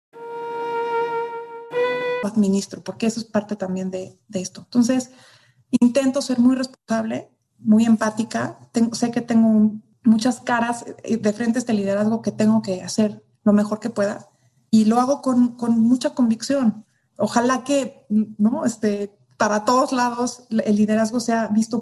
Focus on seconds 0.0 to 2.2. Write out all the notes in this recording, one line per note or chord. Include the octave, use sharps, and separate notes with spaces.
A#4
B4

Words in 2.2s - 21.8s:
administro, porque eso es parte también de, de esto. Entonces, intento ser muy responsable, muy empática. Tengo, sé que tengo muchas caras de frente a este liderazgo que tengo que hacer lo mejor que pueda y lo hago con, con mucha convicción. Ojalá que, ¿no? Este, para todos lados el liderazgo sea visto